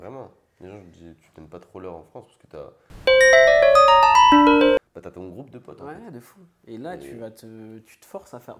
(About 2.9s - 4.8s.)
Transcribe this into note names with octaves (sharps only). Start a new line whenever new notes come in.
C5
A#6
E5
D5
C#5
D#6
A#5
A5
B5
D4
A#4
C5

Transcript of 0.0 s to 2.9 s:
Vraiment. Les gens, je me dis, tu donnes pas trop l'heure en France parce que t'as